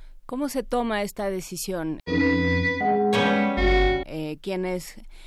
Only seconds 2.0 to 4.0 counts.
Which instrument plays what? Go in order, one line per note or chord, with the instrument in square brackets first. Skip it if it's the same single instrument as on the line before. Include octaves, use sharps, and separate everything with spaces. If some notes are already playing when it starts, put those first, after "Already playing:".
[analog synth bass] F2 [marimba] C4 C#4 D#4 [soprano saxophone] B4
[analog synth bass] G#3 [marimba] F#5
[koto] G3 C#4 C#5 [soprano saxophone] B3
[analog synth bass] G1 [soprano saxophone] F#4